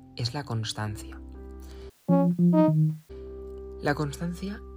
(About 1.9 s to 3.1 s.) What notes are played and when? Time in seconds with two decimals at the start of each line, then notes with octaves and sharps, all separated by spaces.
2.08 F3 C#4
2.39 F3
2.53 D#4
2.68 D#3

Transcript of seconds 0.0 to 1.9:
es la constancia.